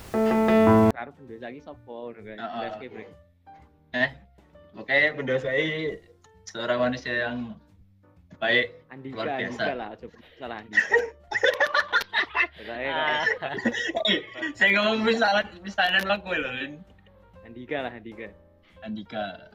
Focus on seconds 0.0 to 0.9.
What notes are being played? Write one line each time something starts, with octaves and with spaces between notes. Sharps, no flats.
A3
A3
A3
A2